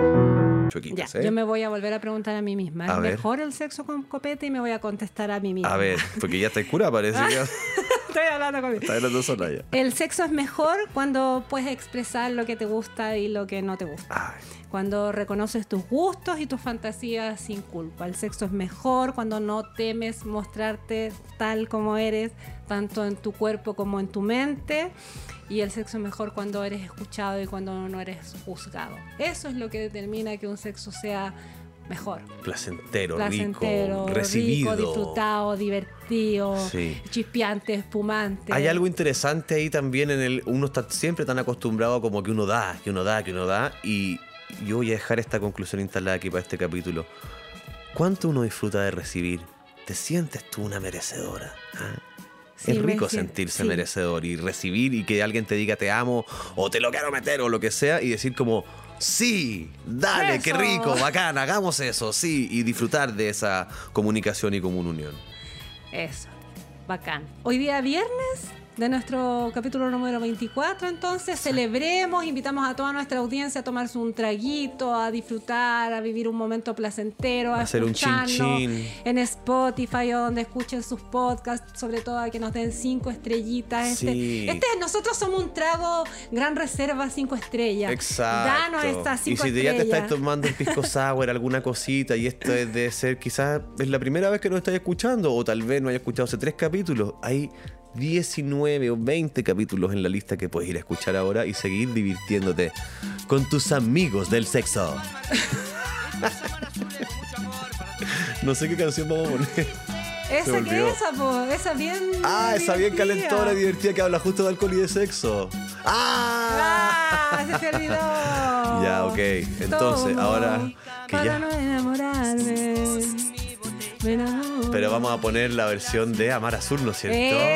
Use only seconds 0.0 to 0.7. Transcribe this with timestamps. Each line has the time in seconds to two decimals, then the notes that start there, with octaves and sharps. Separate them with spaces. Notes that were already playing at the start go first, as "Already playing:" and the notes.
Already playing: E2 B4
0.14 B2 F#3
0.37 E2